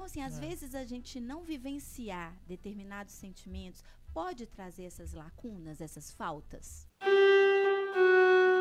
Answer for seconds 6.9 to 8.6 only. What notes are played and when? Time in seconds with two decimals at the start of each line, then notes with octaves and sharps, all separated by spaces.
7.02 G4
7.94 F#4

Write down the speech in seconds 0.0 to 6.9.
assim, às vezes a gente não vivenciar determinados sentimentos pode trazer essas lacunas, essas faltas.